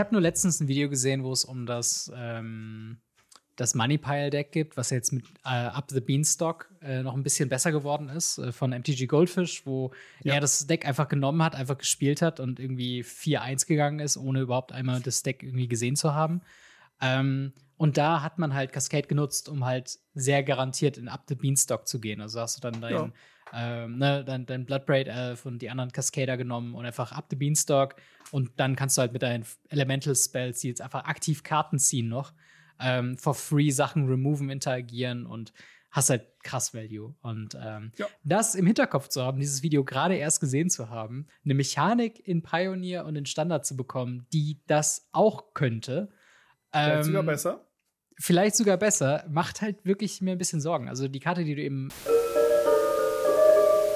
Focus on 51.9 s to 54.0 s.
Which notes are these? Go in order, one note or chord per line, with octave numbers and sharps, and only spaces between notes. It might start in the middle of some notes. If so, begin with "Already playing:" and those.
F4 A#4 C#5
F4 A#4 C#5 D5
D5
E4 A4 C5 C#5
C#5
E4 A4 C5
F4 G#4 C#5 D5
D#5
D5
F4 G#4 C#5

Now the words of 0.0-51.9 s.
habe nur letztens ein Video gesehen, wo es um das, ähm, das Money Pile Deck gibt, was jetzt mit äh, Up the Beanstalk äh, noch ein bisschen besser geworden ist, äh, von MTG Goldfish, wo Ja. er das Deck einfach genommen hat, einfach gespielt hat und irgendwie 4-1 gegangen ist, ohne überhaupt einmal das Deck irgendwie gesehen zu haben. Ähm, und da hat man halt Cascade genutzt, um halt sehr garantiert in Up the Beanstalk zu gehen. Also hast du dann dein, Ja. ähm, ne, dein, dein Bloodbraid Elf und die anderen Cascader genommen und einfach Up the Beanstalk. Und dann kannst du halt mit deinen Elemental Spells, die jetzt einfach aktiv Karten ziehen noch, ähm, for free Sachen removen, interagieren und hast halt krass Value. Und ähm, ja. das im Hinterkopf zu haben, dieses Video gerade erst gesehen zu haben, eine Mechanik in Pioneer und in Standard zu bekommen, die das auch könnte. Vielleicht ähm, sogar besser. Vielleicht sogar besser, macht halt wirklich mir ein bisschen Sorgen. Also die Karte, die du eben